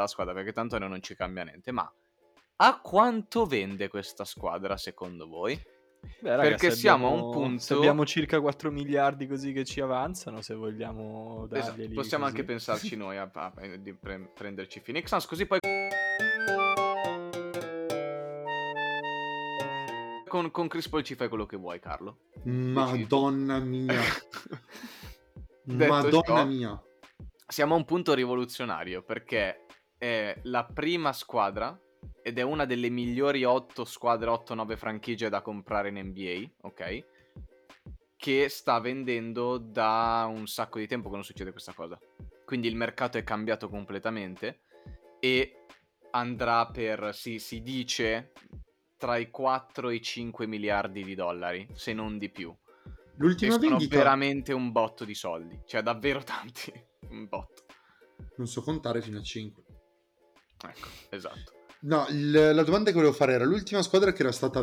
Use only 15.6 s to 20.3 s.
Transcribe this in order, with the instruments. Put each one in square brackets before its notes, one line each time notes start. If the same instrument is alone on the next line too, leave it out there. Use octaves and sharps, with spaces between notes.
[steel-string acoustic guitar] G3 [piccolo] C#7
[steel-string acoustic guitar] G3 [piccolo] A#6
[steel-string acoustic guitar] A3 [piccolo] A6
[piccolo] G6
[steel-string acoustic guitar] G3
[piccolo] D6
[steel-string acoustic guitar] G3 [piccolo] C#6
[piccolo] A#5
[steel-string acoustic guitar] F3
F3
F3
E3
D3
[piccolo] A#5
A5
A#5
[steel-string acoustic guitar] C#3
A#2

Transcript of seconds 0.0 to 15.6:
la squadra, perché tanto a noi non ci cambia niente, ma a quanto vende questa squadra secondo voi? Beh, raga, Perché siamo a un abbiamo- punto- Se abbiamo circa 4 miliardi così che ci avanzano, se vogliamo Esatto, darglieli possiamo così. anche pensarci noi a, a- a- di pre- prenderci Phoenix Suns, così poi